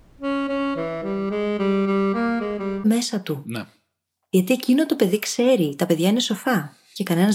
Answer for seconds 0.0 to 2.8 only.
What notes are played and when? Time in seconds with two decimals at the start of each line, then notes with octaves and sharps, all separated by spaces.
0.21 C#4
0.49 C#4
0.76 E3
1.03 G3
1.30 G#3
1.59 G3
1.86 G3
2.14 A#3
2.40 G#3
2.59 G3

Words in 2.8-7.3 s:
μέσα του. Ναι. Γιατί εκείνο το παιδί ξέρει, τα παιδιά είναι σοφά και κανένας